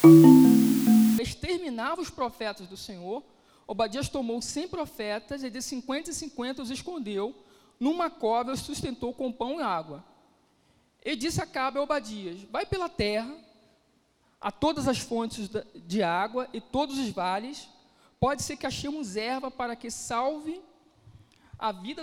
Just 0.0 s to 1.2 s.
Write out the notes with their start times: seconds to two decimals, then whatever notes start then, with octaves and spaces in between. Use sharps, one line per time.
0.04 D#3 E4
0.24 C4
0.45 A3
0.66 C#4
0.87 A3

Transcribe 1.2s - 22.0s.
exterminava os profetas do Senhor, Obadias tomou cem profetas e de cinquenta em cinquenta os escondeu, numa cova os sustentou com pão e água. E disse a Cabe a Obadias: Vai pela terra, a todas as fontes de água e todos os vales, pode ser que achemos erva para que salve a vida